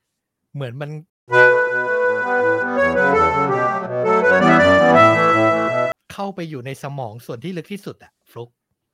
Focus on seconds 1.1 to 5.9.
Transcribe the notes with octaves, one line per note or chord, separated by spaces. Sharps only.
B2 B4
A3
B2
A3
A2
G3 B3
A2
G3 B3
E2 C#5
C#3 F#3 B4
E2 A4
C#3 F#3
B2 G4
F#3 A3
B2
F#3 A3 A4
F#2 B4
C#5
E3 G3 B3 D5
E5
F#2 D5
E3 G3 B3
A2 E5
E3 A3
A2
E3 A3
B2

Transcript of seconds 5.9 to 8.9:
เข้าไปอยู่ในสมองส่วนที่ลึกที่สุดอะฟลุก